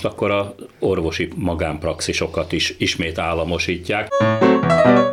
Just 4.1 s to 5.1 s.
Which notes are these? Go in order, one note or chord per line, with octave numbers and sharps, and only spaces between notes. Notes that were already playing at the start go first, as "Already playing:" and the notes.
Already playing: C#5
A2
F#3 A3 C4
E2
E5
D#5
B2 G3 B3 D5
C#5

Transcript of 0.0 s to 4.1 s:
akkor a orvosi magánpraxisokat is ismét államosítják,